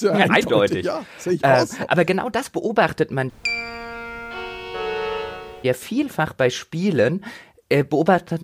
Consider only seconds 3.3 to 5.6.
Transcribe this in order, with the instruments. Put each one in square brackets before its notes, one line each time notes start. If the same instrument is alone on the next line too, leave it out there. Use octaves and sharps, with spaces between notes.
[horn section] A#3 [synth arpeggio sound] D7
[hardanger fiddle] F#4 A#4
[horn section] G#2 F#3 [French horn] A4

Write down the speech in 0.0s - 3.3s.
ja eindeutig. eindeutig. Ja, ich äh, aber genau das beobachtet man